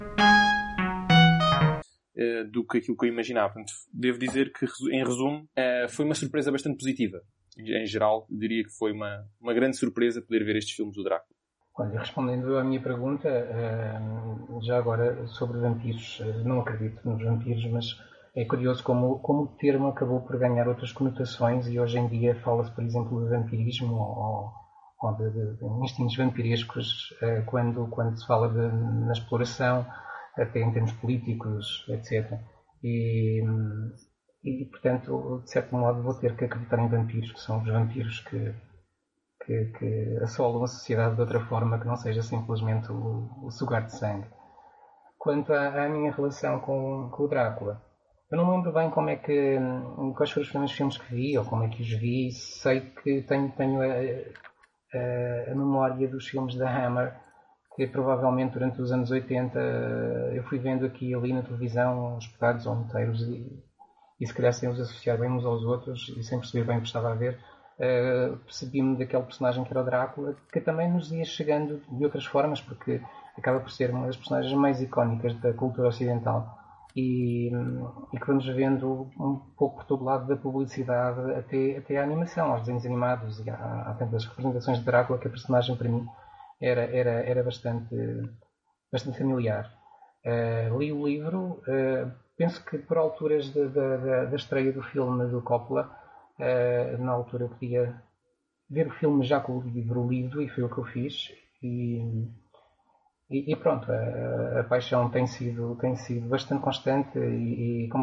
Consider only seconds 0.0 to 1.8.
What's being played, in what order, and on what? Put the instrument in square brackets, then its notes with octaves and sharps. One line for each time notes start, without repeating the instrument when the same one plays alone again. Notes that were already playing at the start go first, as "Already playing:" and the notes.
Already playing: [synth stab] G#3
[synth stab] G#3 [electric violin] G#5
[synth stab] F#3
[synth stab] E3 [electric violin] F#5
[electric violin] D#5
[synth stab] C#3
D#3